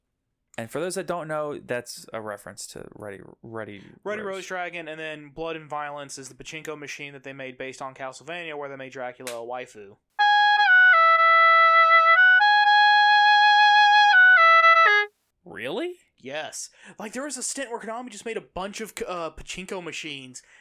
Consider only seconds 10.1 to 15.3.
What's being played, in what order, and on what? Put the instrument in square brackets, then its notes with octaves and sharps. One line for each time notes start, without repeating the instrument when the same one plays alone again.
[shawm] G#5
G#5
F#5
E5
E5
F#5
G#5
G#5
F#5
E5
E5
E5
G#4